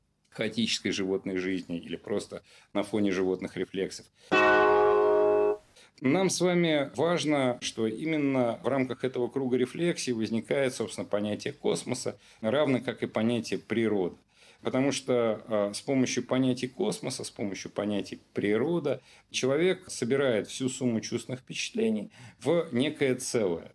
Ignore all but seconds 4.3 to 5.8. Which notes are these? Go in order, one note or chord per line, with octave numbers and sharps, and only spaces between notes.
G#2 F#4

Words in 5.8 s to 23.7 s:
Нам с вами важно, что именно в рамках этого круга рефлексии возникает, собственно, понятие космоса, равно как и понятие природы. Потому что а, с помощью понятий космоса, с помощью понятий природа, человек собирает всю сумму чувственных впечатлений в некое целое.